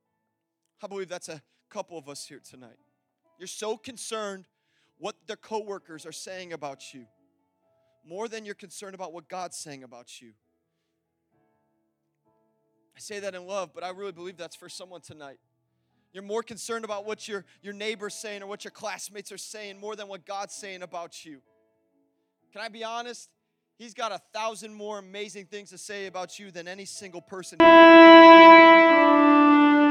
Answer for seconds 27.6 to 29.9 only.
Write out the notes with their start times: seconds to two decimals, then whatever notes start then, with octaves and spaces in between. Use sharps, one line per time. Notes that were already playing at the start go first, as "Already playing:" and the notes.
Already playing: E4
28.94 D4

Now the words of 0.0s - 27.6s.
I believe that's a couple of us here tonight. You're so concerned what the coworkers are saying about you more than you're concerned about what God's saying about you. I say that in love, but I really believe that's for someone tonight. You're more concerned about what your, your neighbor's saying or what your classmates are saying more than what God's saying about you. Can I be honest? He's got a thousand more amazing things to say about you than any single person